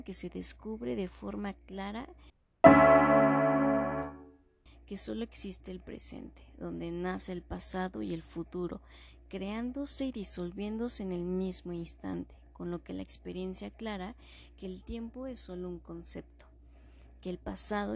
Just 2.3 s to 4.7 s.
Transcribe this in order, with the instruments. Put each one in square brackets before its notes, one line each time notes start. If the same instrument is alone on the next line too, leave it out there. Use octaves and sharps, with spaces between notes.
[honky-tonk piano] D2 C#4 E5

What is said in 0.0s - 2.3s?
que se descubre de forma clara